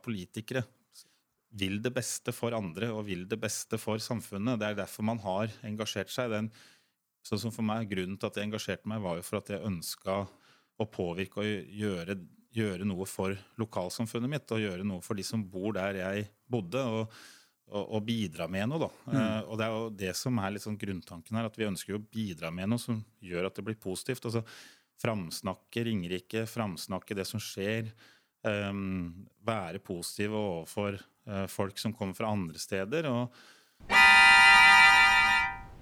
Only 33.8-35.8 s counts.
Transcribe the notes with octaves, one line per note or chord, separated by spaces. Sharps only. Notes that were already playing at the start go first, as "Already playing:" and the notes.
G5 A#5 B5 D#6 F6 A6